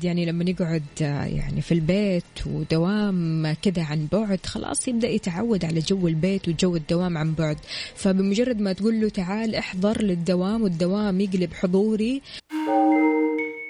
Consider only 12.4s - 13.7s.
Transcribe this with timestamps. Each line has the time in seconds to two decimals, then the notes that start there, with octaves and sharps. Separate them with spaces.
12.51 D#4
12.66 A4 C#5 G5
12.92 A#4 C7
13.38 C#7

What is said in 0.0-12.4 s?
يعني لما يقعد يعني في البيت ودوام كذا عن بعد خلاص يبدأ يتعود على جو البيت وجو الدوام عن بعد. فبمجرد ما تقول له تعال احضر للدوام والدوام يقلب حضوري